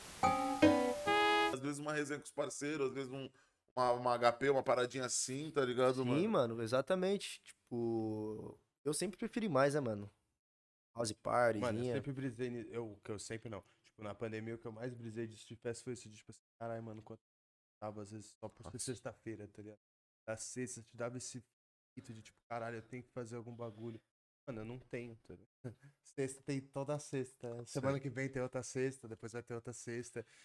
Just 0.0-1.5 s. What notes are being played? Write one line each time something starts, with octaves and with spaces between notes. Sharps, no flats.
C4 C#4 G5 G#5 D#6
B3 C#4 D#4 B4 D5
E4 G#4